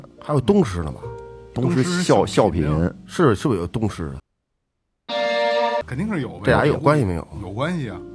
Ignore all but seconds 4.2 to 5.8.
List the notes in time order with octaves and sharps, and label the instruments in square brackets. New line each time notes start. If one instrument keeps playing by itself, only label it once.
[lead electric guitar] A#3 [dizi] D5